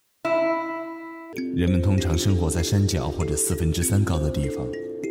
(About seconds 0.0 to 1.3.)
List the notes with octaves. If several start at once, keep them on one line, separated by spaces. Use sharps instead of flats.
E4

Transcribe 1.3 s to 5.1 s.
人们通常生活在山脚或者四分之三高的地方。